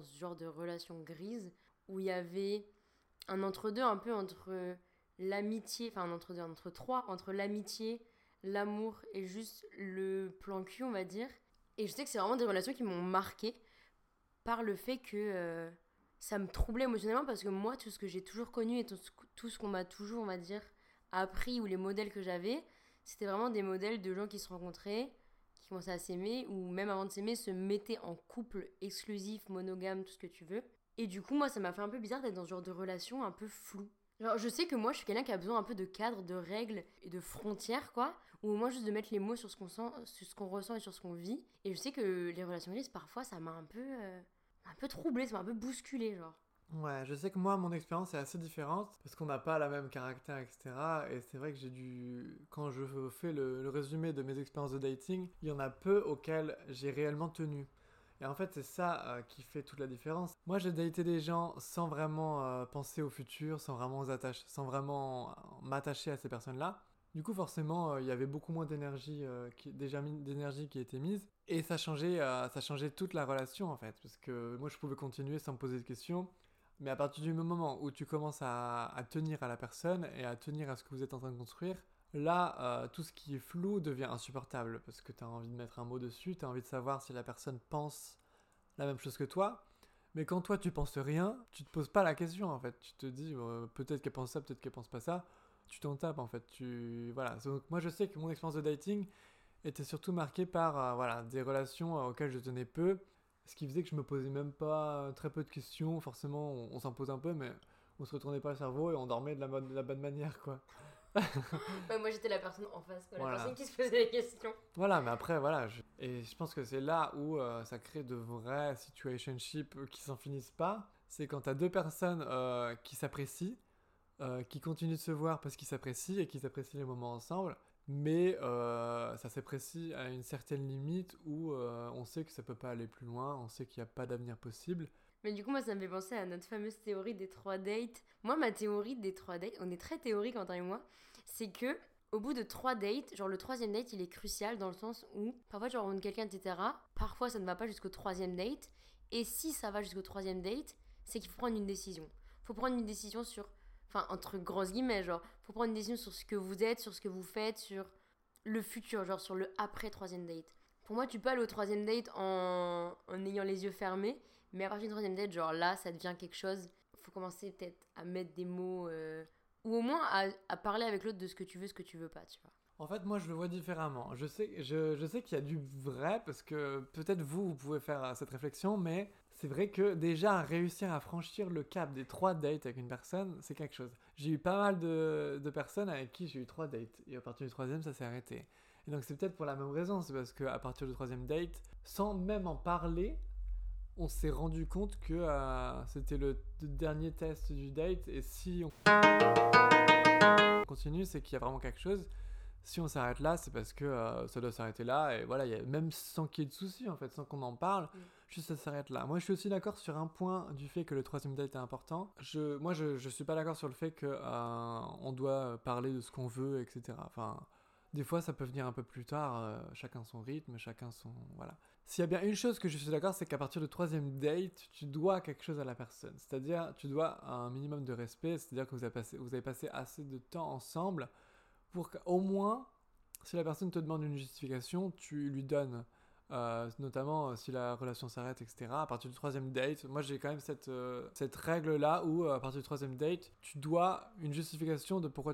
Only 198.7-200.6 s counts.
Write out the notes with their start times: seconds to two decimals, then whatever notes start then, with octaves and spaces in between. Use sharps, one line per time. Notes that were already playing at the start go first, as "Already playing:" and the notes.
198.86 G#3
199.03 D#4
199.20 A#2
199.36 A#2
199.53 B3
199.71 D#4
199.88 D#4
200.05 D#4
200.21 G#3
200.38 G#4